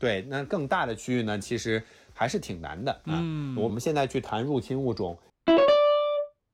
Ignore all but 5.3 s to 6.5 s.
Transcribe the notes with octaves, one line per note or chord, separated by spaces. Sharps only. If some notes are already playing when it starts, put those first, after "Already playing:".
E4
C#5
D5